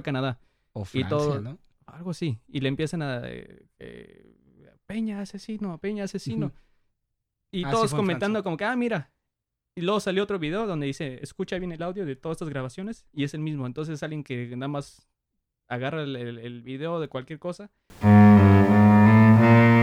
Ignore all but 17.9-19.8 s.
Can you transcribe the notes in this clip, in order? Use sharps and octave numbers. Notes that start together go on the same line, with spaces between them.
G#2
G2
G#2
A2
A#2